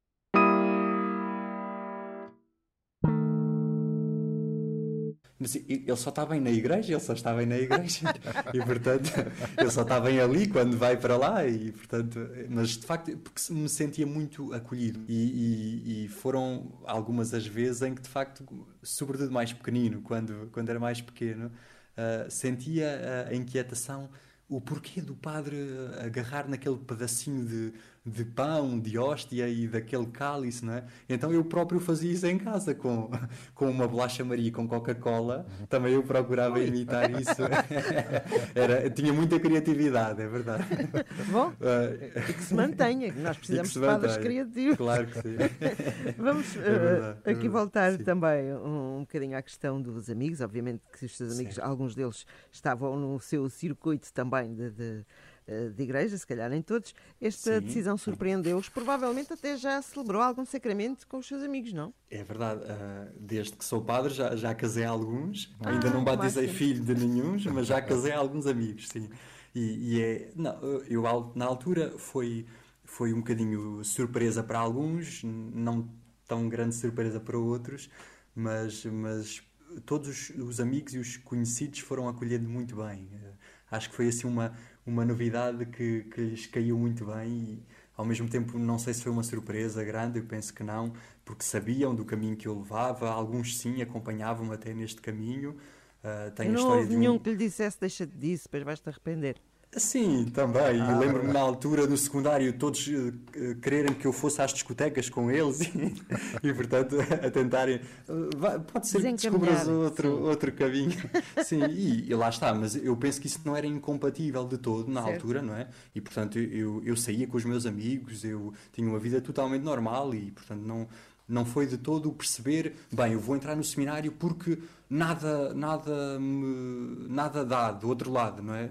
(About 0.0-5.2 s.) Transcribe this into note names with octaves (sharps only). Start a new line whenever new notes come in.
G3 A#3 E4 D#6 D#7
D#3 A3